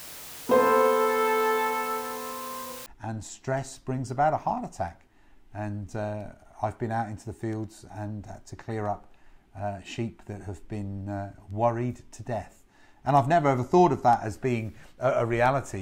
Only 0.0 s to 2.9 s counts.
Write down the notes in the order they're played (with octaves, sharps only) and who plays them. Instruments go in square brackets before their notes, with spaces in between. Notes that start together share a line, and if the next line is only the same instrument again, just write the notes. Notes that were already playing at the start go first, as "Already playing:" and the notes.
[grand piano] B3 C5 [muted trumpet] A4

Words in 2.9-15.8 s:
and stress brings about a heart attack. And uh, I've been out into the fields and had to clear up uh, sheep that have been uh, worried to death. And I've never ever thought of that as being a, a reality.